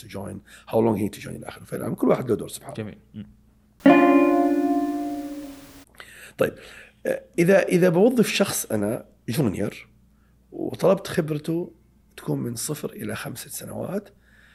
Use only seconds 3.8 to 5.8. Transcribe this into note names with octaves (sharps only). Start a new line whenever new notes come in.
C#4 D4 F4